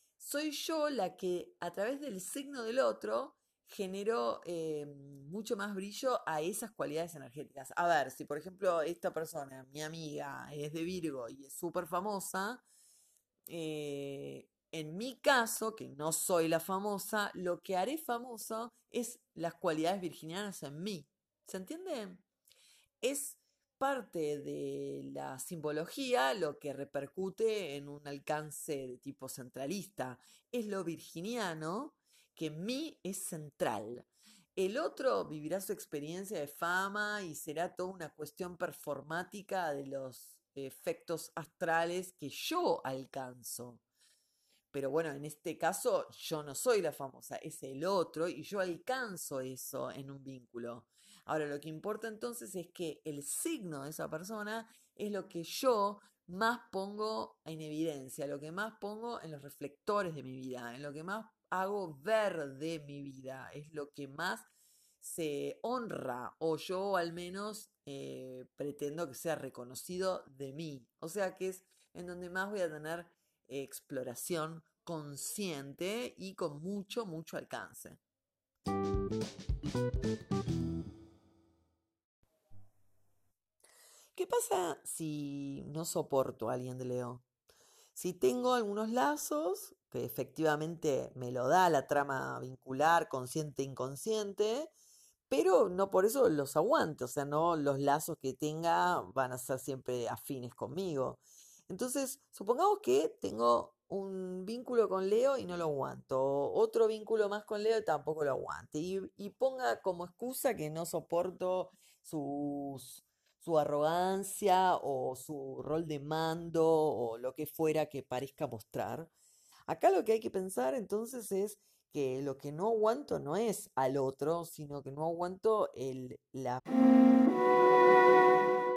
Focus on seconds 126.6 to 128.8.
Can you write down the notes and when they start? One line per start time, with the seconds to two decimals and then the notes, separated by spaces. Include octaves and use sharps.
126.70 A#3 C4
127.33 F#4 B4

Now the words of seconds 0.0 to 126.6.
soy yo la que a través del signo del otro generó eh, mucho más brillo a esas cualidades energéticas. A ver, si por ejemplo esta persona, mi amiga, es de Virgo y es súper famosa, eh, en mi caso, que no soy la famosa, lo que haré famoso es las cualidades virginianas en mí. ¿Se entiende? Es parte de la simbología lo que repercute en un alcance de tipo centralista. Es lo virginiano que mí es central. El otro vivirá su experiencia de fama y será toda una cuestión performática de los efectos astrales que yo alcanzo. Pero bueno, en este caso yo no soy la famosa, es el otro y yo alcanzo eso en un vínculo. Ahora, lo que importa entonces es que el signo de esa persona es lo que yo más pongo en evidencia, lo que más pongo en los reflectores de mi vida, en lo que más hago ver de mi vida, es lo que más se honra o yo al menos eh, pretendo que sea reconocido de mí. O sea que es en donde más voy a tener exploración consciente y con mucho, mucho alcance. ¿Qué pasa si no soporto a alguien de Leo? Si tengo algunos lazos, que efectivamente me lo da la trama vincular, consciente e inconsciente, pero no por eso los aguante, o sea, no los lazos que tenga van a ser siempre afines conmigo. Entonces, supongamos que tengo un vínculo con Leo y no lo aguanto, otro vínculo más con Leo y tampoco lo aguante, y, ponga como excusa que no soporto su arrogancia o su rol de mando o lo que fuera que parezca mostrar. Acá lo que hay que pensar entonces es que lo que no aguanto no es al otro, sino que no aguanto el, la